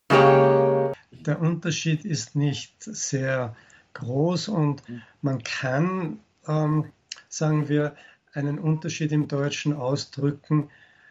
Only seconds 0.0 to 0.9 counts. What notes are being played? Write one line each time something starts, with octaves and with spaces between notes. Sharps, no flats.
C#3 G#3 A#3 G4 C#5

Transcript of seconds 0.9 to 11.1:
Der Unterschied ist nicht sehr groß und mhm. man kann, ähm, sagen wir, einen Unterschied im Deutschen ausdrücken.